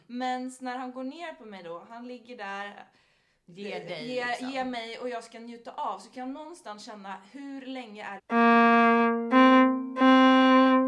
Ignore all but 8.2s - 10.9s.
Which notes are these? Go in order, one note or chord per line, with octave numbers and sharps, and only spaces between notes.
A#3
C4
C4